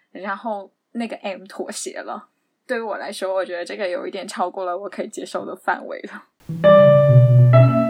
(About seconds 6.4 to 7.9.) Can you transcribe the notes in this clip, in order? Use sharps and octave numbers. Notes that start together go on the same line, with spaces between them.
E3
G3 D5
C#3
C#3
B2
B2
B2
C#4 E5
A#3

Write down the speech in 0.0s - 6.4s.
然后那个 M 妥协了。对于我来说，我觉得这个有一点超过了我可以接受的范围了。